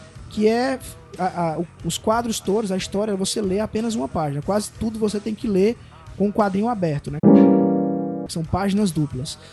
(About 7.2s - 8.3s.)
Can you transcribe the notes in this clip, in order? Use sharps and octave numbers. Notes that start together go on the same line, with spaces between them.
E3 G3 A#3 C#4